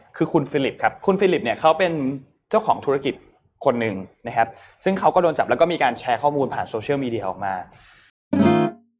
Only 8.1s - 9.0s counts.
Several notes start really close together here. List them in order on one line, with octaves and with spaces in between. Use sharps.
D4 C#4 A3 D#3 F4